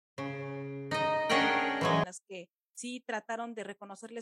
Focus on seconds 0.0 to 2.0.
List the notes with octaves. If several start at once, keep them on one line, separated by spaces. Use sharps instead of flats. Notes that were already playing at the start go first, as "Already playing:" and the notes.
C#3
D#4 D#5
C#4 D4 G#4 A#4 F#5 G5
E3 F#3 G#3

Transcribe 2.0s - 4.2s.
las que sí trataron de reconocerle